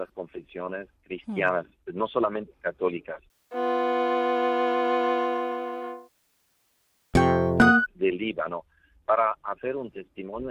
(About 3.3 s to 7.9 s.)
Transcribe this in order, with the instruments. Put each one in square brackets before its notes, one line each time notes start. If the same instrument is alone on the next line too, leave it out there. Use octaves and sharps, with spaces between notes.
[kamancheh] B3 F4
[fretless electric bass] F2 C3 [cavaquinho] G5 C#6
[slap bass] A#3 [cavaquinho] F#5 D#6 [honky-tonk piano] F#6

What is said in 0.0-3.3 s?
las confesiones cristianas, mm. no solamente católicas,